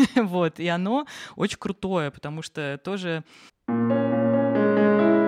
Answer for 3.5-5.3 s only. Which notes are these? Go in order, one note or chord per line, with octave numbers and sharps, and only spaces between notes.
A#2
C#4
A#2
C#4
G#3
G#3
E4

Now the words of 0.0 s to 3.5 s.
вот. И оно очень крутое, потому что тоже